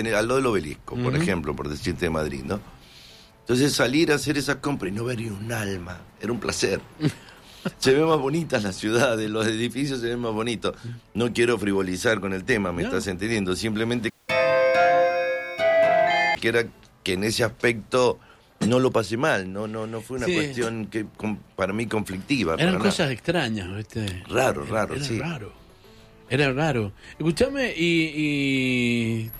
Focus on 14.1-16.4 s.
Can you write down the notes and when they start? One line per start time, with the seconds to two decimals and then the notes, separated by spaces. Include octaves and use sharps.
14.29 E4 C5 D#5 A5 C#7 D#7
14.74 F4 G#6 D#7
15.58 G#4 E5 F#5 G5
15.82 F3 E4 C5
16.07 G#5 A6 C7 G7